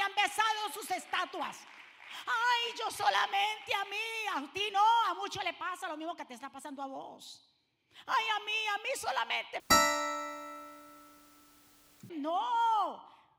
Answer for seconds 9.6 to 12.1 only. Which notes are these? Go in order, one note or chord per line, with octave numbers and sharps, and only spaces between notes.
D4 E5 A#5 B5